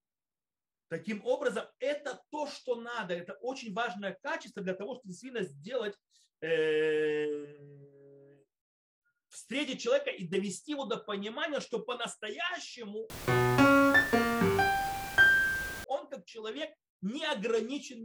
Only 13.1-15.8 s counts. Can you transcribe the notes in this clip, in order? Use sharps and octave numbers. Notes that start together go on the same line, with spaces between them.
B2
C#4
A6
A#3
G2
G5
G6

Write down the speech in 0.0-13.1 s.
Таким образом, это то, что надо, это очень важное качество для того, чтобы действительно сделать, э, встретить человека и довести его до понимания, что по-настоящему